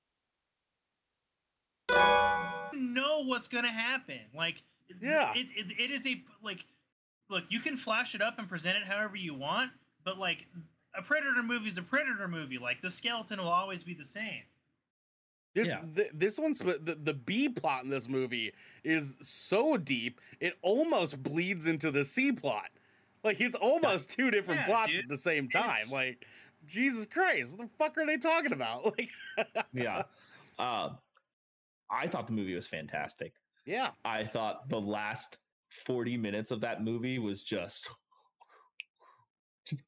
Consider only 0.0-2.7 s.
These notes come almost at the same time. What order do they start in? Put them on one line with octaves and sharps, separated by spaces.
B4 D5 G#5 C#6